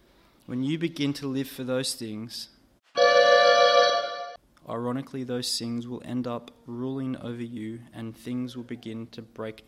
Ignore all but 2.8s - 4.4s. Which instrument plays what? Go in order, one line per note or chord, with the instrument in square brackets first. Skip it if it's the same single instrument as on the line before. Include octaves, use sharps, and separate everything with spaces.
[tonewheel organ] B4 C#5 [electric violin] D5 [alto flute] F5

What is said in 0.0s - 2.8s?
when you begin to live for those things,